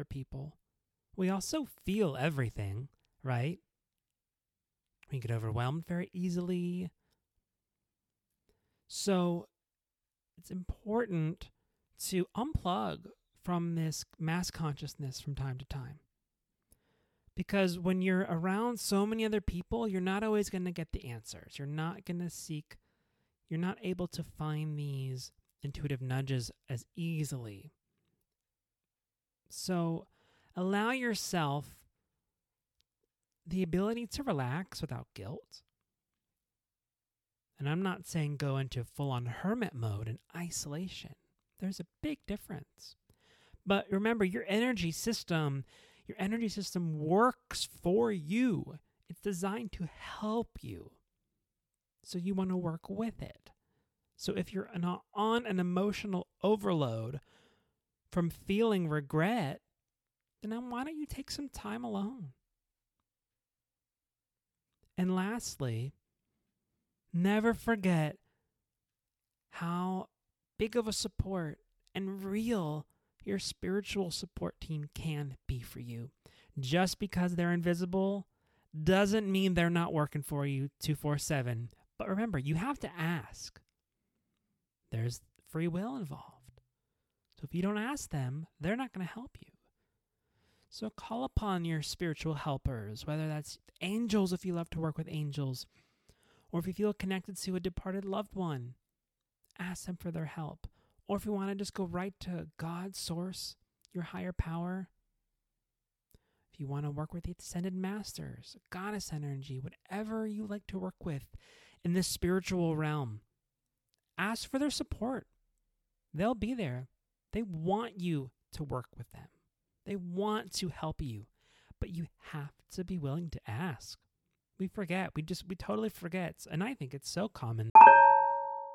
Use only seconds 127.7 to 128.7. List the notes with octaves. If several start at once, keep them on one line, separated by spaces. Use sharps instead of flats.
A5
A#5
C#5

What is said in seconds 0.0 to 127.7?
people. We also feel everything, right? We get overwhelmed very easily. So it's important to unplug from this mass consciousness from time to time because when you're around so many other people, you're not always going to get the answers. You're not going to seek, you're not able to find these intuitive nudges as easily. So allow yourself the ability to relax without guilt. And I'm not saying go into full on hermit mode and isolation. There's a big difference. But remember, your energy system your energy system works for you, it's designed to help you. So you want to work with it. So if you're on an emotional overload from feeling regret, then why don't you take some time alone? And lastly, never forget how big of a support and real your spiritual support team can be for you. Just because they're invisible doesn't mean they're not working for you 247. But remember, you have to ask. There's free will involved. So if you don't ask them, they're not going to help you. So call upon your spiritual helpers, whether that's angels if you love to work with angels, or if you feel connected to a departed loved one, ask them for their help. Or if you want to just go right to God's source, your higher power, if you want to work with the ascended masters, goddess energy, whatever you like to work with in this spiritual realm, ask for their support. They'll be there. They want you to work with them. They want to help you, but you have to be willing to ask. We forget. We just, we totally forget. And I think it's so common